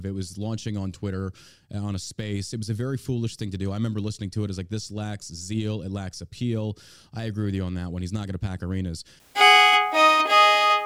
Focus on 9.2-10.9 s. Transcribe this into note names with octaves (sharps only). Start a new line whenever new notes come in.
G#4 F#5
D#4 D#5
G#4 D#5